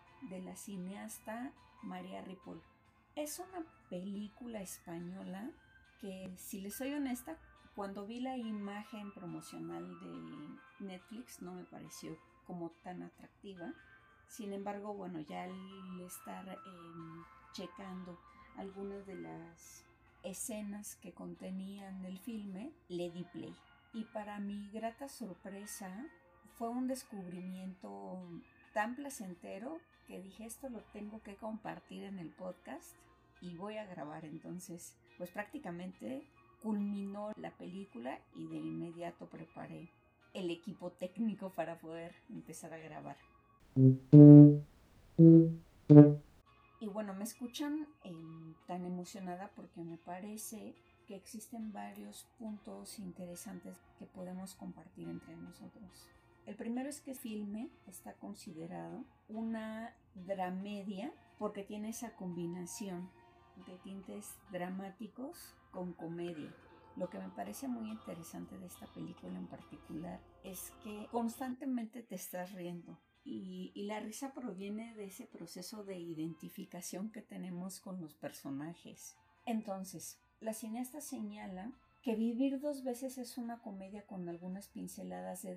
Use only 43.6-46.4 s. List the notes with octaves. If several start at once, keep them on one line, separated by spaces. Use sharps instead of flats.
C3
D3
E3
D3